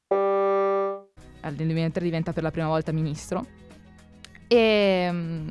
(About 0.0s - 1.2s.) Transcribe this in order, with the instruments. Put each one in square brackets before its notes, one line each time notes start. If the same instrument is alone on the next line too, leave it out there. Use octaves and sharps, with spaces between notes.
[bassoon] G3